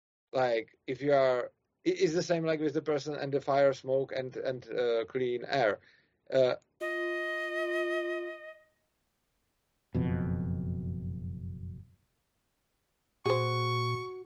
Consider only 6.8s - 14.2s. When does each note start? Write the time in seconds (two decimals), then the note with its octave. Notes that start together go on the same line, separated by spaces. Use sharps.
6.81 F4 D#5
9.95 F#1 F2 B2
13.26 A#2 F#4 G#4 C5 C#6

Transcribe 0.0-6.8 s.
Like if you are, it's the same like with the person and the fire, smoke, and and uh, clean air. Uh,